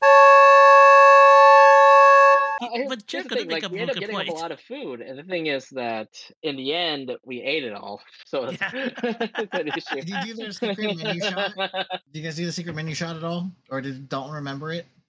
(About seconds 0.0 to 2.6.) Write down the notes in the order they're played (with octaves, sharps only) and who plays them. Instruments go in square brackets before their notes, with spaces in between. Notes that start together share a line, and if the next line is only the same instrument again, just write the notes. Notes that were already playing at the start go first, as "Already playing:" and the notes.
[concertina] C#5 A5